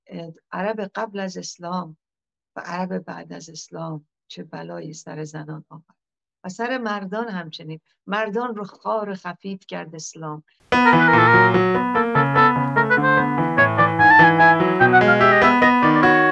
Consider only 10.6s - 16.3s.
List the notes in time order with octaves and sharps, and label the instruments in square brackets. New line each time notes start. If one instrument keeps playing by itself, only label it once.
[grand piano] B3
[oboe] A#4
[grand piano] E3
[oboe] B4
A#4
[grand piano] A#2 [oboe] A4
[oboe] A#4
[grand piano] F#3
F#3
B3
[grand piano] A#3 [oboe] A4
[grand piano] C#3 [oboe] A4
[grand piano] B3 [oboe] A4
[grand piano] C#3
[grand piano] A3 [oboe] A#4
[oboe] B4
[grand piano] D3
[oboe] C5
[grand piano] B3
E3
[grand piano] A2 [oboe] C#5
[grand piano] E3 [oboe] D5
[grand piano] G#2 [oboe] G#5
[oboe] A5
[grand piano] E3 [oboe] G#5
[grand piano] E4 [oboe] G#5
[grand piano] F#3
[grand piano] B2 [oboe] G5
[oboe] F#5
[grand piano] G#3
[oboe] F5
[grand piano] G4 [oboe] E5
[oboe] D#5
[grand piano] B3 [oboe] E5
[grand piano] B3 [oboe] D#5
[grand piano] D#3 [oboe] D5
[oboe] D5
[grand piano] F#4 [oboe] C#5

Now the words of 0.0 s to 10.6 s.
عرب قبل از اسلام و عرب بعد از اسلام چه بلایی سر زنان آمد. و سر مردان همچنین. مردان رو خار خفیف کرد اسلام.